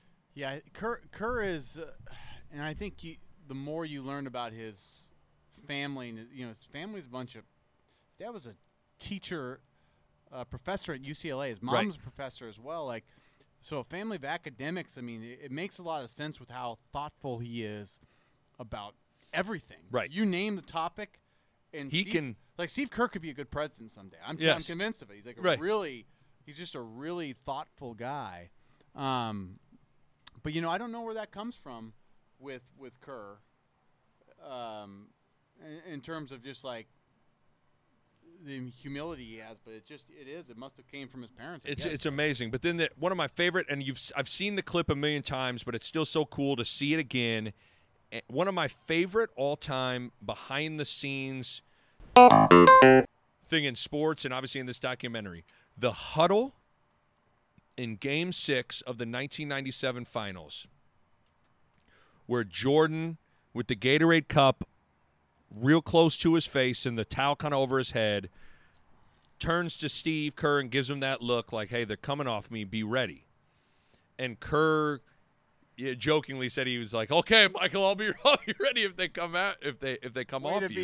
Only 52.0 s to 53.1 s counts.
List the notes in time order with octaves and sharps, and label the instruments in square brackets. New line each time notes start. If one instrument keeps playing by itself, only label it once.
[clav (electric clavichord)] B3
G#1
F2
C5
C3